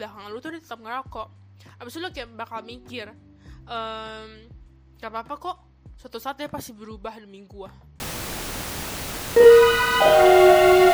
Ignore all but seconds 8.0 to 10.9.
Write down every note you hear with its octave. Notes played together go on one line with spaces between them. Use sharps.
A#4 B5 D#6 F#6
F#4 D#5 F5 G5